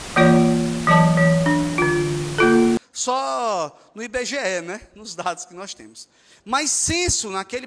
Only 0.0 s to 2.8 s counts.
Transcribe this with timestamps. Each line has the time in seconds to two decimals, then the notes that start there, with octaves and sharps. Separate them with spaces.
0.16 E3 A#3 F4 C#5 D5
0.87 E3 F#3 D5 A5
1.18 E3
1.46 D4
1.78 D3 F4
2.38 A#3 F4 A4